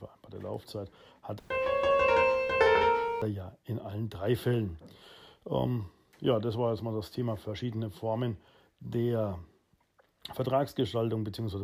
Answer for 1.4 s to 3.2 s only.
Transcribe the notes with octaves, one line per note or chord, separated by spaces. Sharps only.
C5
C#5
C#5
C5
A#4
C5
C5
A4
A#4
A4
A#4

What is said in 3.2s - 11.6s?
er ja in allen drei Fällen. Ähm, ja, das war jetzt mal das Thema verschiedene Formen der Vertragsgestaltung bzw.